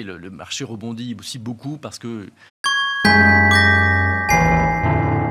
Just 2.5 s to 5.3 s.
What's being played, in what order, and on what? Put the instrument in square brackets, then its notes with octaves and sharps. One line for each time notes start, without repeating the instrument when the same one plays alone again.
[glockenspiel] C#6 G#6
[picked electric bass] F#2 G#3 [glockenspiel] G#5 G6 B6
[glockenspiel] D6 G6 A#6
[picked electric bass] G#1 D#2 E3 [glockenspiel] G#5 C7
[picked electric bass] F2 A2 D3